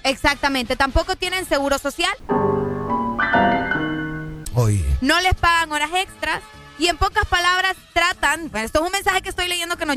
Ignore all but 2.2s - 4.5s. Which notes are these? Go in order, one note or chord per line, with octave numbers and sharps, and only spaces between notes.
G1 G2 G4 G#4 A5
A#2 B5
D6 F#6 G6 A6 B6
E1 C2 F5 A#5 F#6 A6
C7
D#3 F#6